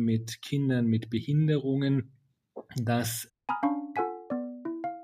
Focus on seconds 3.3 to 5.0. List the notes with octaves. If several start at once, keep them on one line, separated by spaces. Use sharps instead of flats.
G#5 A#5 B5 D#6 F6
C#4 D4 F5 B5 C#6
F4 A4 F#5 G#5 B6
B3 D5
E4
F5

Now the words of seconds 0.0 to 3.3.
mit Kindern mit Behinderungen, dass